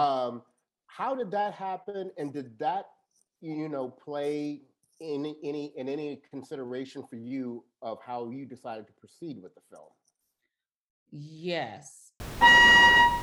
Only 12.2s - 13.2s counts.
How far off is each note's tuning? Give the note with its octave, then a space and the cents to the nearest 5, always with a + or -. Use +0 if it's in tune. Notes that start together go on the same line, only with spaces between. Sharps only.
A#5 +45